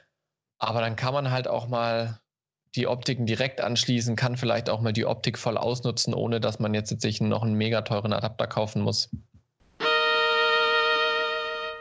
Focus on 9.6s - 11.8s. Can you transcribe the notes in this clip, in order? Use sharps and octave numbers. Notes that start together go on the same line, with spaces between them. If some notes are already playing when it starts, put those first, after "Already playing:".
A#4 D#5